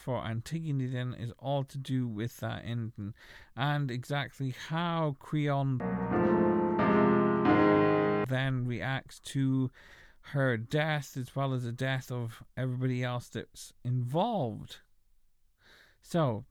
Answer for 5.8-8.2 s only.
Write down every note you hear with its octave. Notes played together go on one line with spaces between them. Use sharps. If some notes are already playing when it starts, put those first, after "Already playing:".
Already playing: C2 B2 F#3 A#3
G#2 F3 A3
C3 F3 G#3
G#2 D#3 G#3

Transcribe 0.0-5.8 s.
for Antigone then is all to do with that ending and exactly how Creon